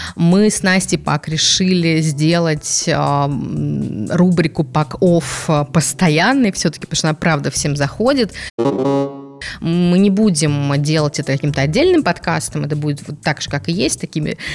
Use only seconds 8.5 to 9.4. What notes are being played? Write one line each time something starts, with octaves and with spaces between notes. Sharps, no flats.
A#2
C#3
G2
C3
C#3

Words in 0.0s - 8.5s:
Мы с Настей Пак решили сделать э, рубрику Пак-Офф постоянной все-таки, потому что она правда всем заходит.